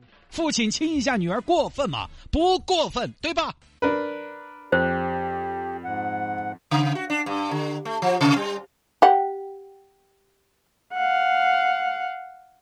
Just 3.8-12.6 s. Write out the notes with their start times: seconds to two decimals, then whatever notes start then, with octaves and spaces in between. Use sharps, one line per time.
3.82 D4 A#4 B4
4.72 F2 G4 C5
5.84 G#2 F#5
6.71 C#3
6.95 F#4
7.10 D4
7.26 G2
7.51 D3
7.85 A3
8.02 F3
8.21 C3
8.36 G3
9.02 G4 F#5
10.95 F5 F#5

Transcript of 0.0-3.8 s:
父亲亲一下女儿过分吗？不过分，对吧？